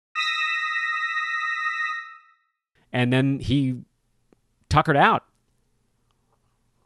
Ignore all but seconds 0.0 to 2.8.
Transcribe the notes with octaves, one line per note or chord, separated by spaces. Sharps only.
D#6 E6 A#6 B6